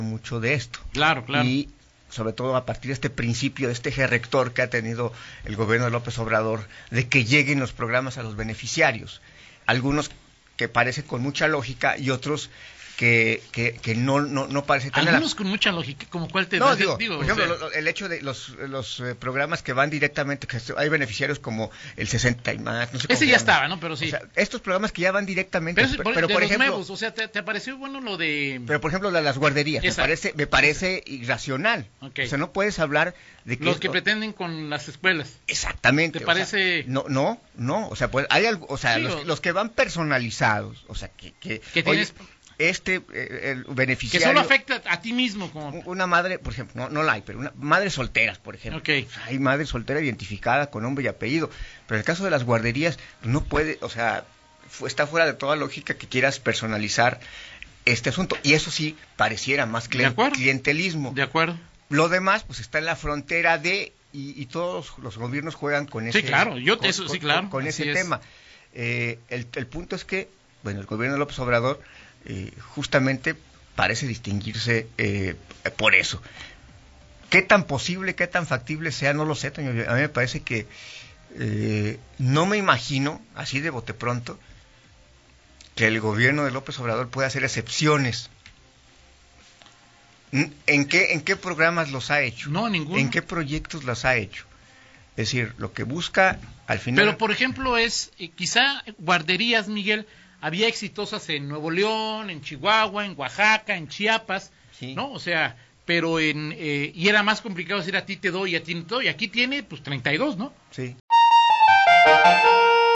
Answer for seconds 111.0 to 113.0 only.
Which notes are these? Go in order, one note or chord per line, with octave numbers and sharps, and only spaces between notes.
A#5
A#5
A5
A5
G5
F5
A#4 D#5 G5
F5 A5
A#4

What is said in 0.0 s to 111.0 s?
mucho de esto. Claro, claro. Y sobre todo a partir de este principio, de este eje rector que ha tenido el gobierno de López Obrador, de que lleguen los programas a los beneficiarios. Algunos que parece con mucha lógica y otros que, que, que no, no, no parece tan Algunos con mucha lógica, como cuál te no, das- digo, digo, por o ejemplo, sea, lo- lo- el hecho de los, los eh, programas que van directamente, que hay beneficiarios como el 60 y más, no sé cómo Ese se ya estaba, ¿no? Pero sí. O sea, estos programas que ya van directamente, pero, por, pero, de por los ejemplo, nuevos, o sea, ¿te, te pareció bueno lo de... pero por ejemplo la las guarderías, me parece, me parece irracional. Ok. O sea, no puedes hablar de que los que pretenden con las escuelas. Exactamente. ¿Te o sea, parece- no, no, no. O sea, pues hay algo, o sea, Sí, los, o- los que van personalizados, o sea, que, que, Que tienes- este eh, el Que beneficiario, solo afecta a ti mismo como... una madre, por ejemplo, no, no la hay, pero una madre solteras, por ejemplo. Hay madre soltera identificada con nombre y apellido, pero en el caso de las guarderías no puede, o sea, está fuera de toda lógica que quieras personalizar este asunto y eso sí pareciera más De acuerdo. clientelismo. De acuerdo. Lo demás, pues está en la frontera de, y, y todos los gobiernos juegan con ese, claro, yo- con, eso sí, claro, con ese es. tema. Eh, el, el punto es que, bueno, el gobierno de López Obrador eh, justamente parece distinguirse eh, por eso. ¿Qué tan posible, qué tan factible sea? No lo sé, Toño. A mí me parece que eh, no me imagino, así de bote pronto, que el gobierno de López Obrador pueda hacer excepciones. ¿En qué, ¿En qué programas los ha hecho? No, ninguno. ¿En qué proyectos los ha hecho? Es decir, lo que busca al final... Pero, por ejemplo, es, eh, quizá guarderías, Miguel, había exitosas en Nuevo León, en Chihuahua, en Oaxaca, en Chiapas, Sí. ¿no? O sea, pero en, eh, y era más complicado decir a ti te doy y a ti no te doy. Aquí tiene, pues, 32, ¿no? Sí.